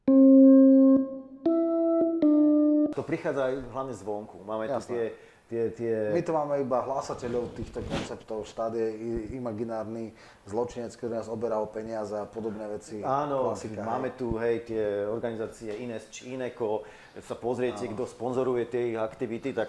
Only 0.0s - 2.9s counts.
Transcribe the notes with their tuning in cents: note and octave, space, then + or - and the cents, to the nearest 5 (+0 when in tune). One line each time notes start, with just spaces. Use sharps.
C4 +40
E4 +10
D4 +35